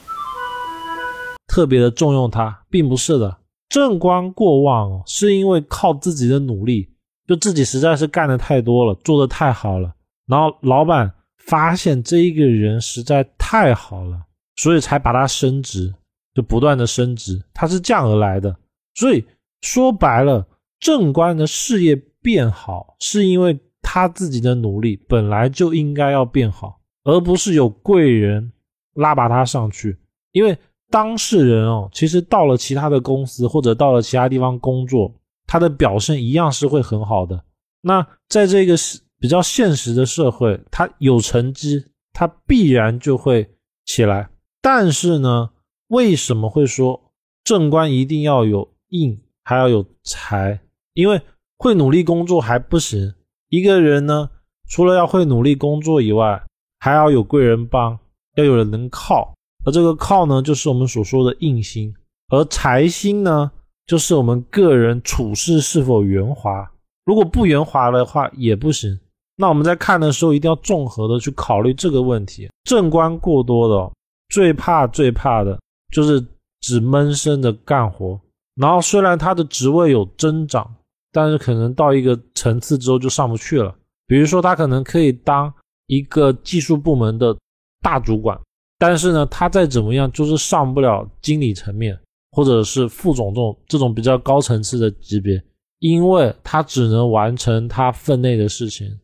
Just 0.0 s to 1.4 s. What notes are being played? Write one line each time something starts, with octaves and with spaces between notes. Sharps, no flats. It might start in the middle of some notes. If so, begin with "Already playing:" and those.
E6
D6
C6
B4 B5
B4
E4
E4
B4
B4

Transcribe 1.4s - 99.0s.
特别的重用他，并不是的。正官过旺是因为靠自己的努力，就自己实在是干的太多了，做的太好了。然后老板发现这一个人实在太好了，所以才把他升职，就不断的升职。他是这样而来的。所以说白了，正官的事业变好，是因为他自己的努力本来就应该要变好，而不是有贵人拉拔他上去，因为。当事人哦，其实到了其他的公司或者到了其他地方工作，他的表现一样是会很好的。那在这个比较现实的社会，他有成绩，他必然就会起来。但是呢，为什么会说正官一定要有印，还要有财？因为会努力工作还不行。一个人呢，除了要会努力工作以外，还要有贵人帮，要有人能靠。而这个靠呢，就是我们所说的印星；而财星呢，就是我们个人处事是否圆滑。如果不圆滑的话，也不行。那我们在看的时候，一定要综合的去考虑这个问题。正官过多的，最怕最怕的就是只闷声的干活。然后虽然他的职位有增长，但是可能到一个层次之后就上不去了。比如说，他可能可以当一个技术部门的大主管。但是呢，他再怎么样就是上不了经理层面，或者是副总这种这种比较高层次的级别，因为他只能完成他分内的事情，